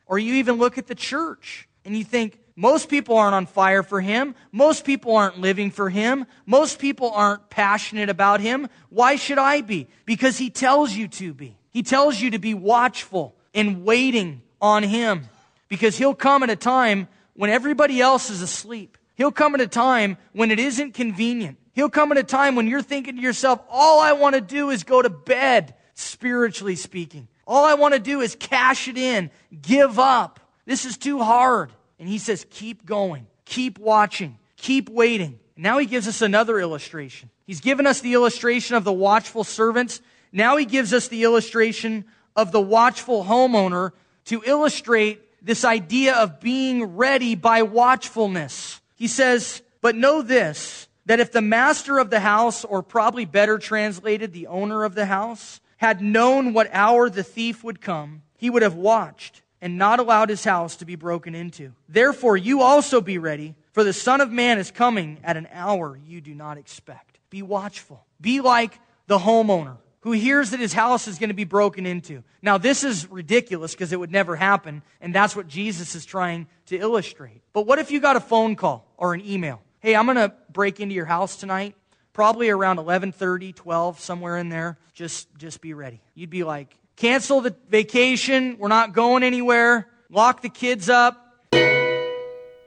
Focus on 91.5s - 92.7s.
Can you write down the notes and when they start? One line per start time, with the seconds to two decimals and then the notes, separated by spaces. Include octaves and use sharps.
91.53 B4 D#5 F#5 B5